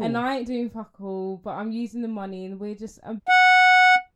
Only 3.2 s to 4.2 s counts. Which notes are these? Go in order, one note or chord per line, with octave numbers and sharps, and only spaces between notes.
F#5